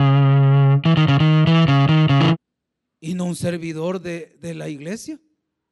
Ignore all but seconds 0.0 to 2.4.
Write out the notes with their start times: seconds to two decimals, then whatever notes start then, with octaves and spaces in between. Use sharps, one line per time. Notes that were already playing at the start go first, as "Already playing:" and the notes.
Already playing: C#3
0.85 E3
0.97 D#3
1.08 C#3
1.20 D#3
1.47 E3
1.68 C#3
1.89 D#3
2.09 C#3
2.21 E3